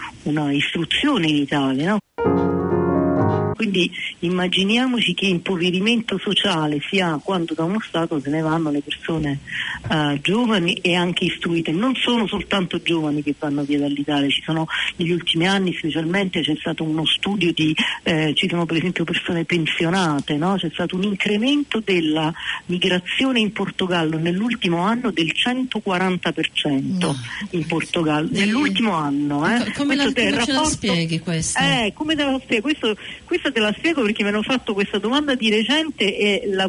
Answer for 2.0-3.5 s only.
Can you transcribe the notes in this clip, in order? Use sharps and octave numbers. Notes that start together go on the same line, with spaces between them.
A#4
F#2 C#3 F3 G#4
A#4
G#4
F#4
F#2 C#3 F3 F4
C#4
D#4
G#2 D#3 F#4
G#4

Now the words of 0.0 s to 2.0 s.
una istruzione in Italia, no?